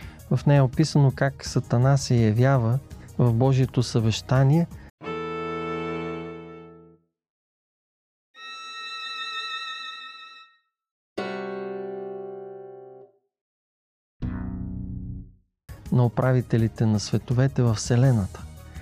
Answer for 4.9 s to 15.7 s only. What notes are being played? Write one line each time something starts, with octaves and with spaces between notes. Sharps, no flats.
E2 A4
E6 A#6
C3 G3 F#4
D#1 B1 F#2 B2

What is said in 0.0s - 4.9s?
В нея е описано как Сатана се явява в Божието съвещание